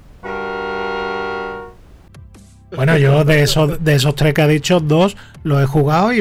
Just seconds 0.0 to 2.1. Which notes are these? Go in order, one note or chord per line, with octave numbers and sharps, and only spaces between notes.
G2 F#4 A#4